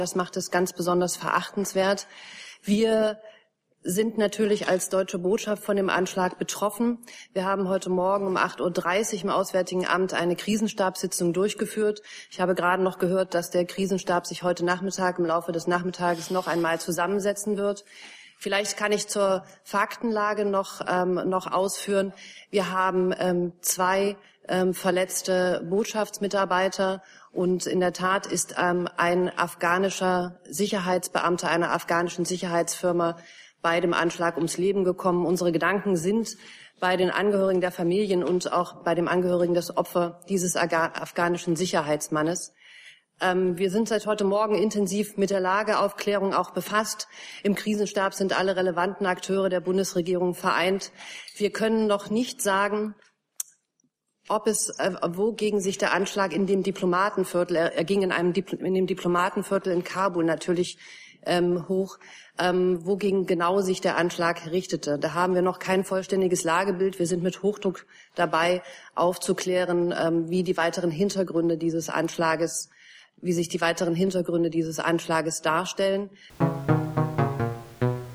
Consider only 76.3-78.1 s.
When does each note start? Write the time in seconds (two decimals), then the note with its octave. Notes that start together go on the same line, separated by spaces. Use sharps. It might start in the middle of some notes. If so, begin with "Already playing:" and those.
76.40 C#3 E3
76.69 B2 D#3
76.97 B2 D#3
77.18 A#2 C#3
77.40 A#2
77.82 B2